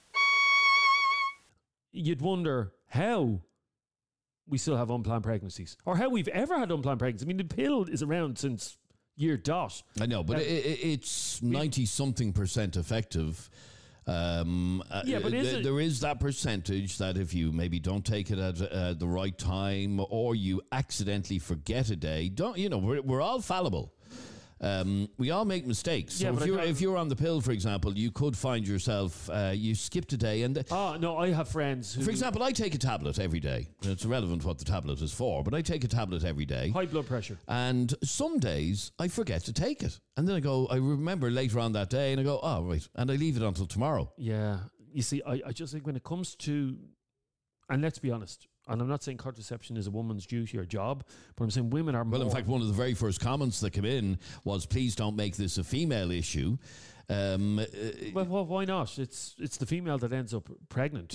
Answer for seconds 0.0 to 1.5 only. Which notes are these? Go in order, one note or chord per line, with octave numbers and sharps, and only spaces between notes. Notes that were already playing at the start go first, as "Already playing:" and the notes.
C#6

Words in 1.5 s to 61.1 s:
you'd wonder how we still have unplanned pregnancies or how we've ever had unplanned pregnancies. I mean, the pill is around since year dot. I know, but Uh, i i- it's 90 something percent effective. Um, uh, Yeah, but is th- it- there is that percentage that if you maybe don't take it at uh, the right time or you accidentally forget a day, don't you know? We're, we're all fallible. Um, we all make mistakes. So Yeah, if you're if you're on the pill, for example, you could find yourself uh, you skipped a day, and Oh, no, I have friends who for example, I take a tablet every day. It's irrelevant what the tablet is for, but I take a tablet every day. high blood pressure. And some days I forget to take it. And then I go, I remember later on that day and I go, oh, right. And I leave it until tomorrow. Yeah. You see, I, I just think when it comes to, and let's be honest, and I'm not saying contraception is a woman's duty or job, but I'm saying women are Well, in fact, one of the very first comments that came in was, please don't make this a female issue. Um, uh, well, well, why not? It's it's the female that ends up pregnant.